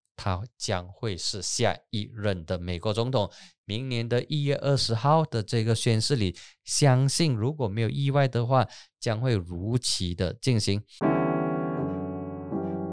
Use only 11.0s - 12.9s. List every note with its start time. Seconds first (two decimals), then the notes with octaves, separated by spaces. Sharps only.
11.01 E2 D3 G3 C#4 E4
11.76 F#2 D3 F#3 C#4
12.51 F#2 E3 G3 C#4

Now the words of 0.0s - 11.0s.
他将会是下一任的美国总统。明年的一月二十号的这个宣誓里，相信如果没有意外的话，将会如期的进行。